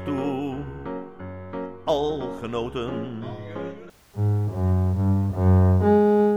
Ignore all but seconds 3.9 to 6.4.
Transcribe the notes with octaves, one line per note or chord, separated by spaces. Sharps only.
G#2
F#2
G2
F#2
G#3